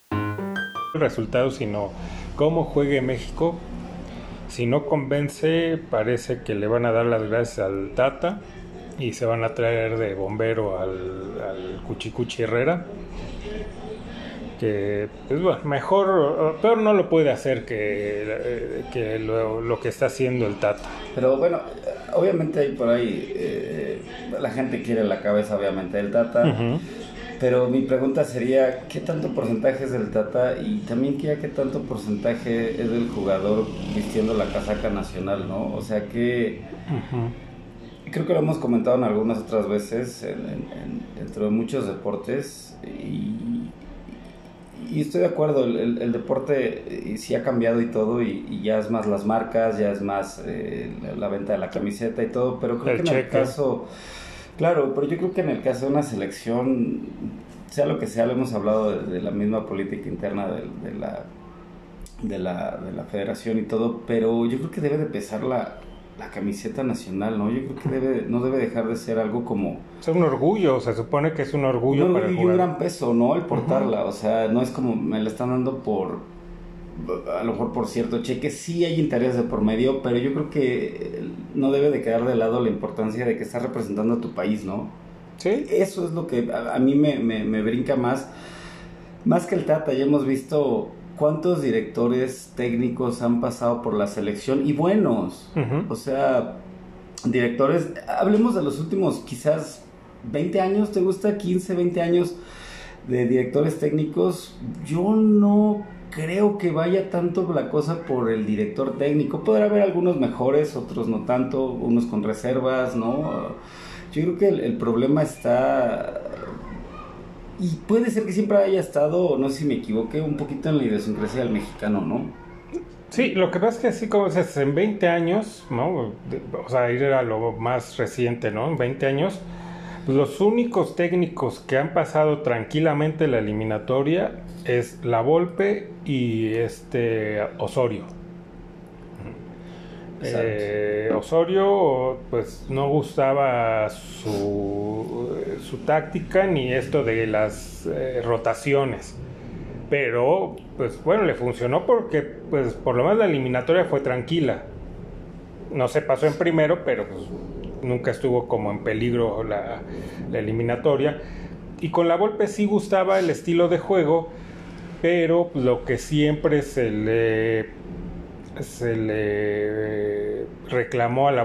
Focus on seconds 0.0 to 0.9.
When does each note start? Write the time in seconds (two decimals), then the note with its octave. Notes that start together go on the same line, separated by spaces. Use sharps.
0.12 G#2
0.38 G3
0.56 G6
0.75 D6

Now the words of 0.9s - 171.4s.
el resultado, sino cómo juegue México, si no convence, parece que le van a dar las gracias al Tata y se van a traer de bombero al, al Cuchicuchi Herrera. que pues bueno, mejor, peor no lo puede hacer que, que lo, que está haciendo el Tata. Pero bueno, obviamente hay por ahí, eh, la gente quiere la cabeza obviamente del Tata. Pero mi pregunta sería, ¿qué tanto porcentaje es del Tata? Y también qué, qué tanto porcentaje es del jugador vistiendo la casaca nacional, ¿no? O sea que... Creo que lo hemos comentado en algunas otras veces, dentro de muchos deportes, y, estoy de acuerdo, el, deporte eh, sí ha cambiado y todo, y, ya es más las marcas, ya es más eh, la, venta de la camiseta y todo, pero creo que en el caso Claro, pero yo creo que en el caso de una selección, sea lo que sea, lo hemos hablado de, la misma política interna de, la, de, la, de la federación y todo, pero yo creo que debe de pesar la, la camiseta nacional, ¿no? Yo creo que debe, no debe dejar de ser algo como... Es un orgullo, se supone que es un orgullo. para y un gran peso, ¿no? El portarla, o sea, no es como me la están dando por a lo mejor por cierto cheque, sí hay interés de por medio, pero yo creo que no debe de quedar de lado la importancia de que estás representando a tu país, ¿no? Sí. Eso es lo que a, mí me, me, brinca más, más que el Tata, ya hemos visto cuántos directores técnicos han pasado por la selección y buenos, o sea, directores, hablemos de los últimos quizás 20 años, ¿te gusta? 15, 20 años de directores técnicos, yo no creo que vaya tanto la cosa por el director técnico. Podrá haber algunos mejores, otros no tanto, unos con reservas, ¿no? Yo creo que el, problema está... Y puede ser que siempre haya estado, no sé si me equivoqué, un poquito en la idiosincrasia del mexicano, ¿no? Sí, lo que pasa es que así como dices, en 20 años, ¿no? O sea, ir a lo más reciente, ¿no? En 20 años, pues los únicos técnicos que han pasado tranquilamente la eliminatoria es La Volpe y este Osorio. Eh, Osorio pues no gustaba su, su, táctica ni esto de las eh, rotaciones. Pero pues bueno le funcionó porque pues por lo menos la eliminatoria fue tranquila. No se pasó en primero pero pues nunca estuvo como en peligro la, la eliminatoria. Y con la Volpe sí gustaba el estilo de juego pero lo que siempre se le se le reclamó a la